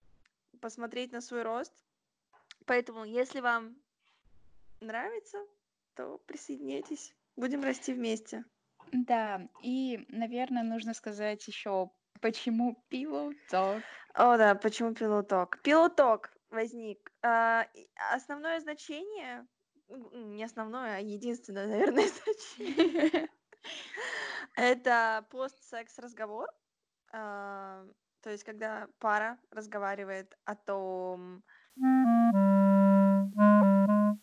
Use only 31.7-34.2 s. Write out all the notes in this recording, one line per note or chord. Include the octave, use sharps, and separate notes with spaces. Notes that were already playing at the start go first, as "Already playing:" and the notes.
C4
A#3
G3
G#3
G3
G#3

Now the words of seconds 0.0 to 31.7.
посмотреть на свой рост. Поэтому, если вам нравится, то присоединяйтесь. Будем расти вместе. Да, и, наверное, нужно сказать еще, почему Talk. О, да, почему пилоток? Пилоток возник. А, основное значение, не основное, а единственное, наверное, значение, это пост-секс-разговор. А, То есть, когда пара разговаривает о том,